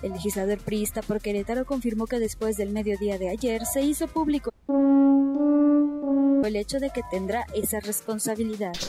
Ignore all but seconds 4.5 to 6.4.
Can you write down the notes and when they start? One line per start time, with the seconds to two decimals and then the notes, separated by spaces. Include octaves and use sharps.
4.69 C#4
5.35 D4
6.03 C#4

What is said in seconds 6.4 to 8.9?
el hecho de que tendrá esa responsabilidad.